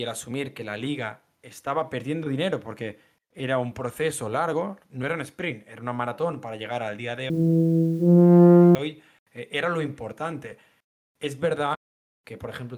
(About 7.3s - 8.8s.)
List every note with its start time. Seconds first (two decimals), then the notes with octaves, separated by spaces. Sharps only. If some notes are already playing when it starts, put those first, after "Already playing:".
Already playing: E3
8.01 F3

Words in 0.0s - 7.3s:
el asumir que la liga estaba perdiendo dinero porque era un proceso largo, no era un sprint, era una maratón para llegar al día de